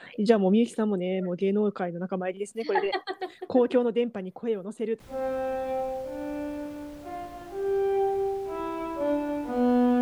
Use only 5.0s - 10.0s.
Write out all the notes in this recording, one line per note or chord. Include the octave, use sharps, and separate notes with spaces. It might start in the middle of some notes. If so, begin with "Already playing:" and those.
C4
D4
F4
G4
E4
D4
B3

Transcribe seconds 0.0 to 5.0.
じゃあもうみゆきさんもね、もう芸能界の仲間入りですね、これで。公共の電波に声を乗せる。